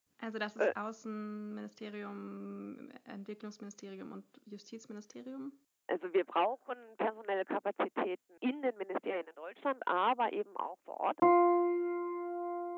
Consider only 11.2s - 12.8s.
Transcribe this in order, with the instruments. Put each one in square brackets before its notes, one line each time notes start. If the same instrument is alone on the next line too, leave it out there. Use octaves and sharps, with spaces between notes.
[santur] F4